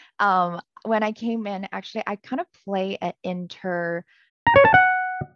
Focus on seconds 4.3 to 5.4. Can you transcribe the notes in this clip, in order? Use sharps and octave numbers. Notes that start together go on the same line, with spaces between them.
A#5
C#5
A5
F#5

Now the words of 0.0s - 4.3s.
um, when i came in actually i kind of play an inter